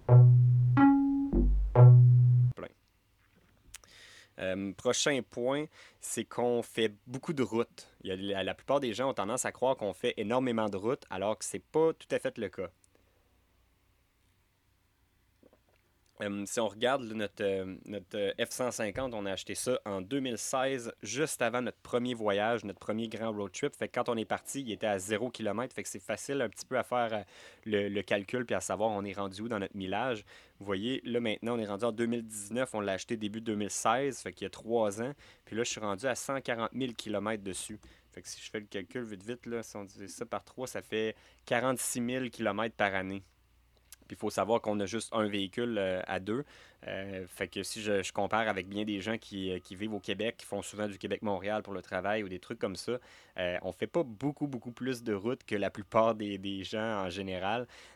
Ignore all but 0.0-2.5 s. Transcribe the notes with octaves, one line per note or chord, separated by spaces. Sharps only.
B2
C#4
G1
B2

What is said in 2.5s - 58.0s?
plein. Euh, prochain point, c'est qu'on fait beaucoup de routes. la, plupart des gens ont tendance à croire qu'on fait énormément de routes, alors que c'est pas tout à fait le cas. Euh, si on regarde notre, euh, notre euh, F-150, on a acheté ça en 2016, juste avant notre premier voyage, notre premier grand road trip. Fait que quand on est parti, il était à 0 km. Fait que c'est facile un petit peu à faire le, calcul puis à savoir on est rendu où dans notre millage. Vous voyez, là maintenant, on est rendu en 2019. On l'a acheté début 2016, fait qu'il y a trois ans. Puis là, je suis rendu à 140 000 km dessus. Fait que si je fais le calcul vite vite, là, si on divise ça par 3, ça fait 46 000 km par année. Puis il faut savoir qu'on a juste un véhicule euh, à deux. Euh, fait que si je, compare avec bien des gens qui, euh, qui, vivent au Québec, qui font souvent du Québec-Montréal pour le travail ou des trucs comme ça, on fait pas beaucoup, beaucoup plus de routes que la plupart des, gens en général.